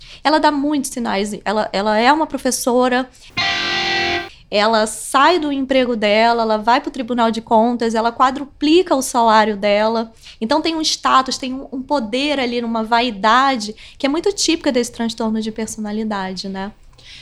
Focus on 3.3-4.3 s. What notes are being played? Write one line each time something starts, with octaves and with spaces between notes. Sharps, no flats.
F4 G4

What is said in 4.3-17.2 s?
ela sai do emprego dela, ela vai para o Tribunal de Contas, ela quadruplica o salário dela. Então tem um status, tem um, poder ali, uma vaidade que é muito típica desse transtorno de personalidade, né?